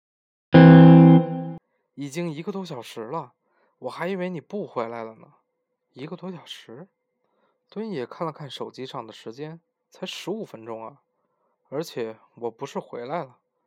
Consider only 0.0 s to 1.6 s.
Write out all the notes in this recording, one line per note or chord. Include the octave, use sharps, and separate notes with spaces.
E3 C4